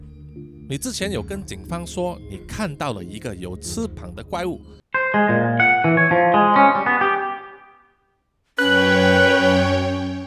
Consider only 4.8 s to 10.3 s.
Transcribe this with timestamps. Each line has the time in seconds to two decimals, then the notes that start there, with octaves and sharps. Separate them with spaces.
4.94 C5
5.14 G#3
5.29 A#2
5.60 F#5
5.84 E3
5.97 C#5
6.11 F3
6.34 G#3
6.56 C#4
6.75 G3
6.86 B3
7.01 G4
8.59 F#2 C#4 B4 C#5 G5 F#6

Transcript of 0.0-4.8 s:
你之前有跟警方说你看到了一个有翅膀的怪物